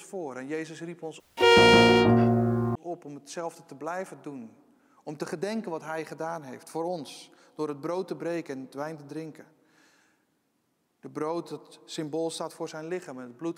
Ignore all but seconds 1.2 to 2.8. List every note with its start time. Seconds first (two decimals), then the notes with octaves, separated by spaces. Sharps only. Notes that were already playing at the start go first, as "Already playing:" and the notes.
1.40 F#4 A#4
1.57 A#1
1.73 A#1
1.89 F#4
2.05 A#2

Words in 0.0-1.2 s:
voor en Jezus riep ons